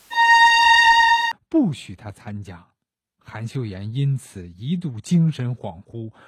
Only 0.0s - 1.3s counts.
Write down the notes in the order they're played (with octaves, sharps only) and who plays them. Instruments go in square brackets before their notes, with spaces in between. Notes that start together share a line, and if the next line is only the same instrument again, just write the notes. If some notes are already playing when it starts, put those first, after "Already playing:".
[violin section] A#5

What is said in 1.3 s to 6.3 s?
不许他参加。韩秀妍因此一度精神恍惚，